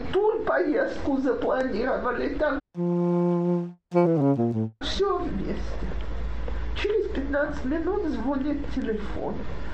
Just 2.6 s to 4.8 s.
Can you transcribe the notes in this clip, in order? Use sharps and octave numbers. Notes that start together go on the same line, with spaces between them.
F3
F3
E3
D3
C#3
A#2
A2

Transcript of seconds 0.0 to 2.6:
ту поездку запланировали, там